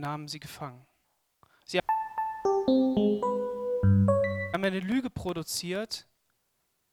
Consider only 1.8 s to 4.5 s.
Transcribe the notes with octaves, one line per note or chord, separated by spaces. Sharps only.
A5
A5
G4
C4
G#3
B4
G2
C#5
B6